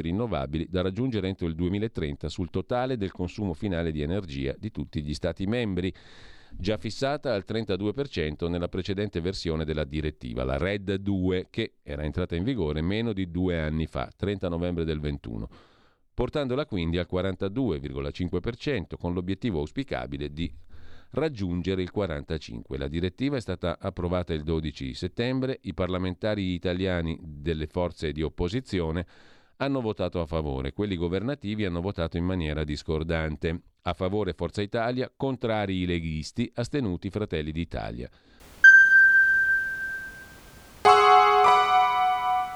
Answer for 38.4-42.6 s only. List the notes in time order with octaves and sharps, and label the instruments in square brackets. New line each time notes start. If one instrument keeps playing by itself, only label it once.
[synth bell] G6
[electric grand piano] G#4 F#5 C6 C#6 E6
F#5 B5 D6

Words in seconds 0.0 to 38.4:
rinnovabili da raggiungere entro il 2030 sul totale del consumo finale di energia di tutti gli Stati membri già fissata al 32% nella precedente versione della direttiva, la RED 2, che era entrata in vigore meno di due anni fa, 30 novembre del 21, portandola quindi al 42,5% con l'obiettivo auspicabile di raggiungere il 45. La direttiva è stata approvata il 12 settembre, i parlamentari italiani delle forze di opposizione hanno votato a favore, quelli governativi hanno votato in maniera discordante. A favore Forza Italia, contrari i leghisti, astenuti Fratelli d'Italia.